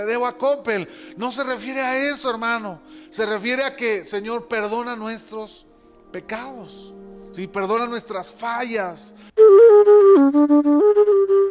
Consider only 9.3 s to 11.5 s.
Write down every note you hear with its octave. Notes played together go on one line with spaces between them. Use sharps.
A4
G4
A#4
G#4
G#4
G4
C#4
D4
D4
D4
G#4
G#4
G#4
G4
G4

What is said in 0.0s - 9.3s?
le debo a Coppel. No se refiere a eso, hermano. Se refiere a que, Señor, perdona nuestros pecados. Sí, perdona nuestras fallas.